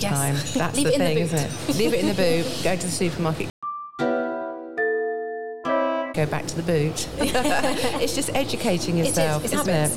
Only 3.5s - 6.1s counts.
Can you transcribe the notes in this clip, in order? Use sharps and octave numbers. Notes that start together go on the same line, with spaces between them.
D6
B3 E4 G4 C#5 E5 F6
A4 F5 A6
C4 E4 C#5 D#5 D6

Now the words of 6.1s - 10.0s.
Go back to the boot. it's just educating yourself, it's not habits.